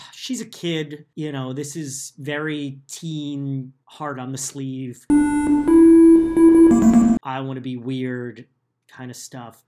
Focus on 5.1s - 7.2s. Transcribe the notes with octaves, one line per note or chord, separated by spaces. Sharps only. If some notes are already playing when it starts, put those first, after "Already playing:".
Already playing: D4
E4
E4
E4
A#3
A3
A#3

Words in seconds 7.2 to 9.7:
I want to be weird kind of stuff.